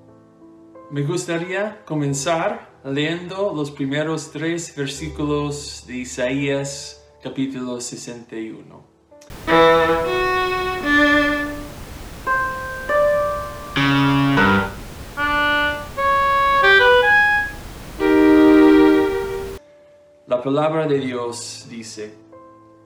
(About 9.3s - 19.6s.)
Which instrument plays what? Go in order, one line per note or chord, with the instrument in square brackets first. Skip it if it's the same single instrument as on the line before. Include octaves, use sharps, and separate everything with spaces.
[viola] E3
F#4
D4
[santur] C5
D5
[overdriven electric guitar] C#3
[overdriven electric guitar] G2 [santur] A#4 B4
[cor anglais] D4
C#5
G4
B4
G#5
[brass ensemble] D#4 [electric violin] G4 A#4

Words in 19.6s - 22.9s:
La palabra de Dios dice,